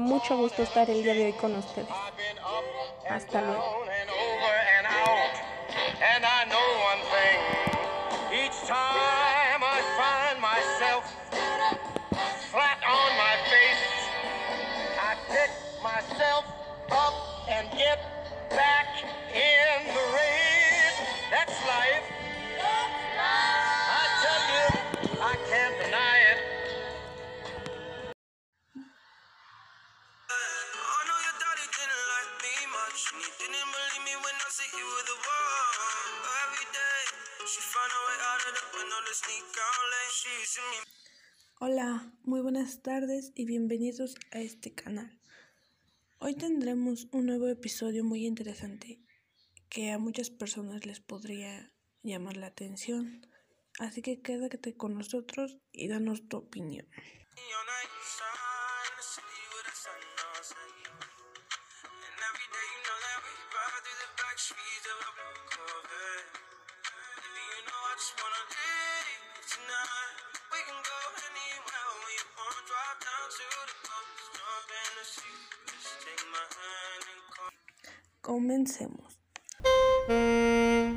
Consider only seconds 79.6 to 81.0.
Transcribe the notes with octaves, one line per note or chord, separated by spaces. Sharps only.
C5
A#3